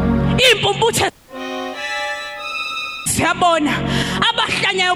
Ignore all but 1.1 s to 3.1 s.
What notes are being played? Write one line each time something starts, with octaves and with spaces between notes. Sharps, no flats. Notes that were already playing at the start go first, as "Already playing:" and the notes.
C4 F#4 D#5
D5 G#5 E6 A6 B6
D#6 E6